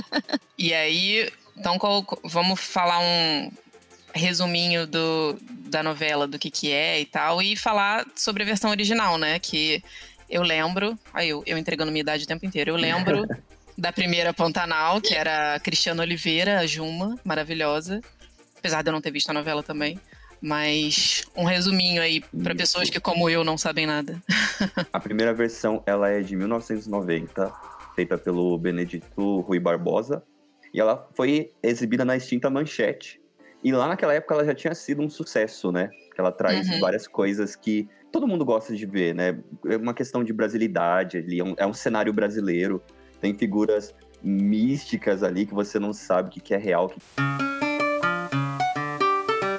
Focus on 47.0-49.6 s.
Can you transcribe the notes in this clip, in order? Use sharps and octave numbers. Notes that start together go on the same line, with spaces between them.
C#3
C#4
D4
D5
F3
C#3
F#5
D3
G4
A4
G3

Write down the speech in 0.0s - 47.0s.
e aí, então vamos falar um resuminho do, da novela, do que que é e tal, e falar sobre a versão original, né? Que eu lembro, aí eu, eu entregando minha idade o tempo inteiro, eu lembro da primeira Pantanal, que era a Cristiana Oliveira, a Juma, maravilhosa. Apesar de eu não ter visto a novela também. Mas um resuminho aí para pessoas que, como eu, não sabem nada. a primeira versão ela é de 1990, feita pelo Benedito Rui Barbosa. E ela foi exibida na extinta Manchete. E lá naquela época ela já tinha sido um sucesso, né? Ela traz uhum. várias coisas que todo mundo gosta de ver, né? É uma questão de brasilidade ali, é um, é um cenário brasileiro, tem figuras místicas ali que você não sabe o que, que é real, o que,